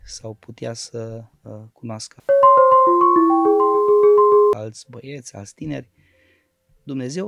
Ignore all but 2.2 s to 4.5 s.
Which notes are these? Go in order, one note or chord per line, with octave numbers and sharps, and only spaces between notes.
C#5
C6
C5
C6
F4
C#6
E4
G5
G#4
C6
G#4
G#4
G#4
C6
G#4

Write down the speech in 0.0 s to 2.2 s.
sau putea să uh, cunoască